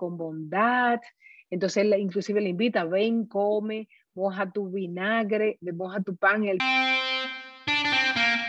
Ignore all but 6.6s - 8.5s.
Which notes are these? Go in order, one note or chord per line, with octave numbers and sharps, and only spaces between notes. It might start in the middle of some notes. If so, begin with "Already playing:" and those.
Already playing: C4
D4
D4
C4
A#3